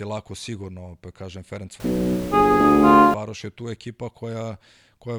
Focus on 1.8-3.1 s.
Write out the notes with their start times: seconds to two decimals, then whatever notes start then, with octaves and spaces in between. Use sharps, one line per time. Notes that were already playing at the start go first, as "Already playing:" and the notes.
1.84 B1
2.33 G1 G#4
2.60 D2
2.83 F4